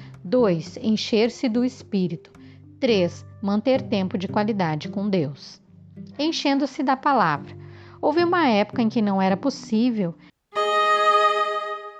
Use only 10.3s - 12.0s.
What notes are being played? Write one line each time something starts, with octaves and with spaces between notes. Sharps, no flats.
G#4 D#5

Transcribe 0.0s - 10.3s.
2. Encher-se do espírito. 3. Manter tempo de qualidade com Deus. Enchendo-se da palavra. Houve uma época em que não era possível